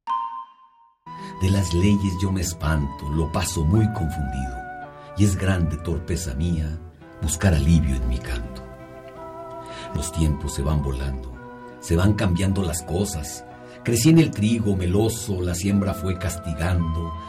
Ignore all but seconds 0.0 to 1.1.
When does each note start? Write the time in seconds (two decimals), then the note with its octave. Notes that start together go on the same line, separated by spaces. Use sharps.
0.07 A#5 C6